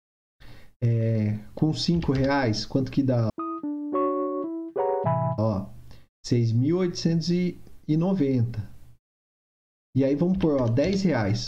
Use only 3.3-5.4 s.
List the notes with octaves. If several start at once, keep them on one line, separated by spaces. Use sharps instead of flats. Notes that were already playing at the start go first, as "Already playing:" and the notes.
E4 D#6
D4
D4 F#4 C#5 C#6
E4
G4 G#4 B4 C#5 F#5 A#5
A2 C3 E3 E5 G#5 B5